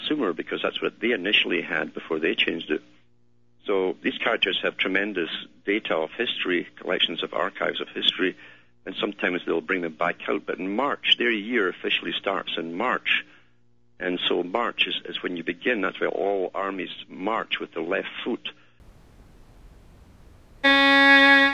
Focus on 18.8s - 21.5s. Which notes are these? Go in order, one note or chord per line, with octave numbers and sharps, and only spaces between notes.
C#4